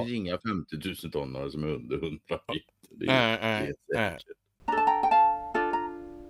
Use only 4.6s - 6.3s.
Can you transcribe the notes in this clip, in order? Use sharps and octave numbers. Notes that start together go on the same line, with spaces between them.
D4 A4 A#5
A5
G5 A#5
G5
F5 A5
D4 F4 A4
A#5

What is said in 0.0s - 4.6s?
det finns inga 50 000 tonnare som är under 100 meter. Det är, äh, det är